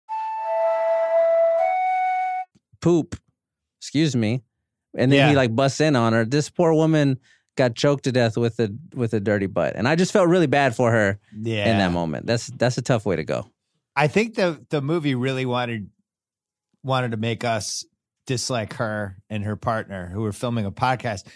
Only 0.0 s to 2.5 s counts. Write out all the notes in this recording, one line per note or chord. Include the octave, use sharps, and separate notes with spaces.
A5
E5
F#5